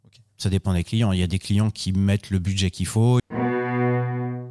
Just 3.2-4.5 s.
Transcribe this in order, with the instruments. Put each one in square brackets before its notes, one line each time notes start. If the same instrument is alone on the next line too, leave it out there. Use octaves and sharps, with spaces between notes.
[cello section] B2